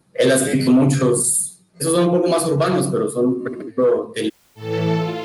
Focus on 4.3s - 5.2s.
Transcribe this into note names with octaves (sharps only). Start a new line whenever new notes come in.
A2 E3 A4
F4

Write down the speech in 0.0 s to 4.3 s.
Él ha escrito muchos, esos son un poco más urbanos, pero son, por ejemplo, del